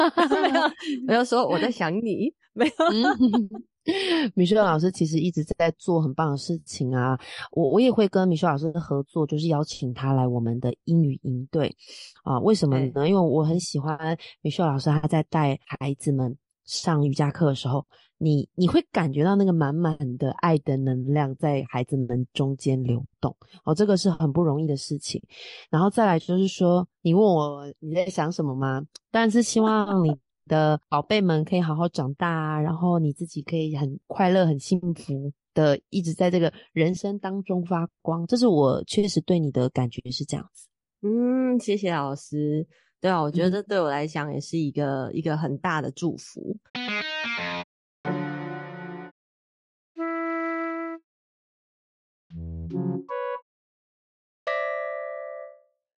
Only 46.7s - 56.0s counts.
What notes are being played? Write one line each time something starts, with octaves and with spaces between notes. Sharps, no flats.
B3
G#3
D#4
A#3
F2
D3 F3 F#3
E4
E2
C#3 F3 F#3
B4 C#5
C5 D5 E5 D6 A#6 B6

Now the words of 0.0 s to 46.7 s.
没有，没有说我在想你，没有。米雪老师其实一直在做很棒的事情啊，我我也会跟米雪老师合作，就是邀请他来我们的英语营队啊。为什么呢？因为我很喜欢米雪老师，他在带孩子们。上瑜伽课的时候，你你会感觉到那个满满的爱的能量在孩子们中间流动哦，这个是很不容易的事情。然后再来就是说，你问我你在想什么吗？当然是希望你的宝贝们可以好好长大啊，然后你自己可以很快乐、很幸福的一直在这个人生当中发光。这是我确实对你的感觉是这样子。嗯，谢谢老师。对啊，我觉得这对我来讲也是一个、嗯、一个很大的祝福。